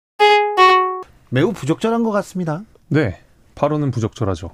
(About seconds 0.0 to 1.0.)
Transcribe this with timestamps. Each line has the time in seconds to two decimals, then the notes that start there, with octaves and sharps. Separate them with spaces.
0.20 G#4
0.58 F#4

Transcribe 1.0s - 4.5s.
매우 부적절한 것 같습니다. 네. 발언은 부적절하죠.